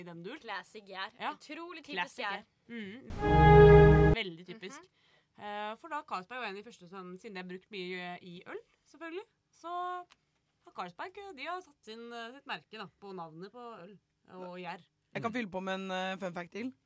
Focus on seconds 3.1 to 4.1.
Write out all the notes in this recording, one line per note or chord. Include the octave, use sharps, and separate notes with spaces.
C2 D#3 G#4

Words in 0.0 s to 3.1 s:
i den dur. Classic gjær. Ja. Utrolig typisk Classic gjær. Mm,